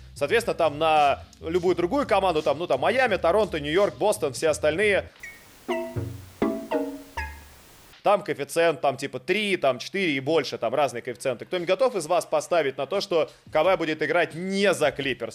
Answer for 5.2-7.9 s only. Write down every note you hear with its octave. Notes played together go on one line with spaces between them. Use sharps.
A#6 C#7
B3 F4 E5 A#5 B6 E7
F#2 A#2
A3 A#3 C#4 E4 G4 E5
C#4 D4 A#4 B4 D#5 A5
D2 A5 G#6 A#6 C7 D#7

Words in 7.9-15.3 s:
там коэффициент, там, типа, 3, там, 4 и больше, там, разные коэффициенты. Кто-нибудь готов из вас поставить на то, что Кавай будет играть не за Клипер в